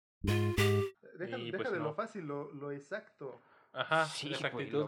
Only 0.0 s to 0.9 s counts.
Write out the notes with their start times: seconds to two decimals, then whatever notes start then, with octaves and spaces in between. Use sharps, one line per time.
0.24 G2
0.28 G#2 F4
0.57 G#2 G4